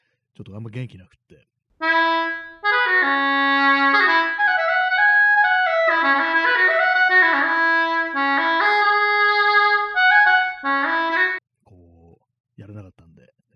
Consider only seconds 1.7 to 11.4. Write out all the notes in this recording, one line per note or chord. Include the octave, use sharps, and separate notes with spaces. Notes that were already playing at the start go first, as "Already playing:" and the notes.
E4
G#4
B4
F#4
C#4
G#4
F#4
E4
G#5
F#5
E5
F#5
F#5
G#5
G#5
F#5
E5
E4
C#4
C#4
E4
E4
B4
F#4
E5
F#5
F#5
F#4
E4
C#4
E4
C#4
E4
G#4
G#4
F#5
G#5
F#5
C#4
E4
E4
F#4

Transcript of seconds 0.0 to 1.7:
ちょっとあんま元気なくって、